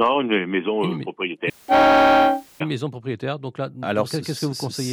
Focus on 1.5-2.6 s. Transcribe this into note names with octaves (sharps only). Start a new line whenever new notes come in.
C#4 D#4 G5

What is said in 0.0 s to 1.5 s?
Non, une maison propriétaire.